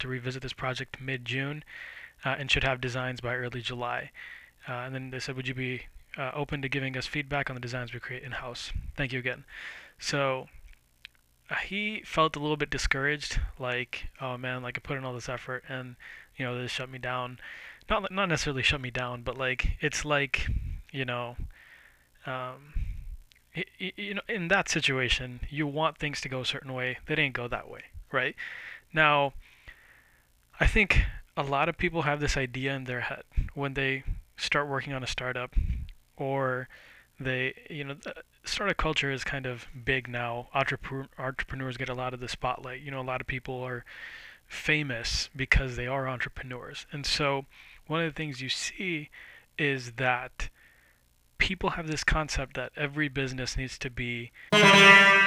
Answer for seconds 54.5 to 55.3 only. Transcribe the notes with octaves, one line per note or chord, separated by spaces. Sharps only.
G#3
G3
G3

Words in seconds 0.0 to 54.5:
to revisit this project mid June uh, and should have designs by early July. Uh, and then they said, Would you be open to giving us feedback on the designs we create in house? Thank you again. So he felt a little bit discouraged, like, oh man, like I put in all this effort and you know, this shut me down not not necessarily shut me down, but like it's like you know, um, you know, in that situation, you want things to go a certain way. They didn't go that way, right? Now, I think a lot of people have this idea in their head when they start working on a startup, or they, you know, startup culture is kind of big now. Entrepreneur, entrepreneurs get a lot of the spotlight. You know, a lot of people are famous because they are entrepreneurs, and so one of the things you see is that people have this concept that every business needs to be